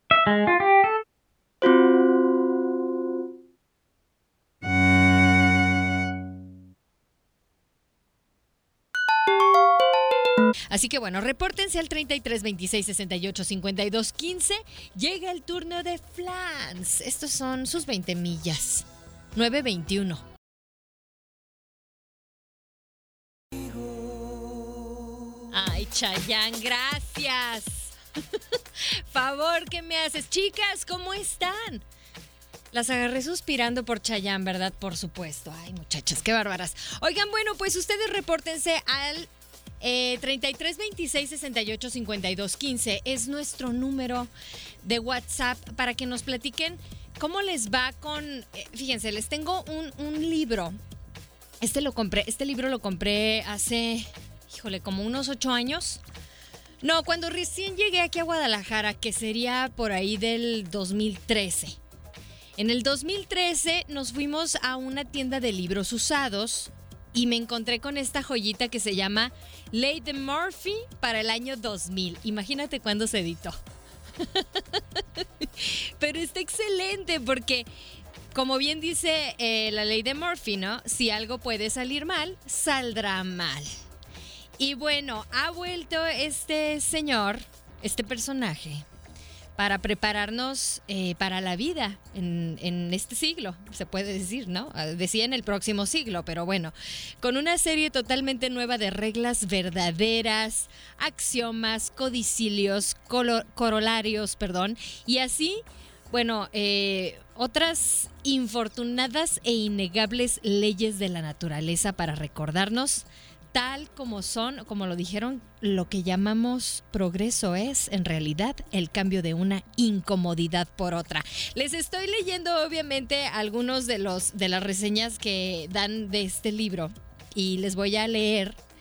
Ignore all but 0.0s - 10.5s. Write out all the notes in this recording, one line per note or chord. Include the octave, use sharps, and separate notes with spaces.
E5
G#3
F4
G4
A4
C4 F4 F#4 C5
F#2 F#5
F#6
A5
G4
C#6
F5
C5
A5
B4
B4
A3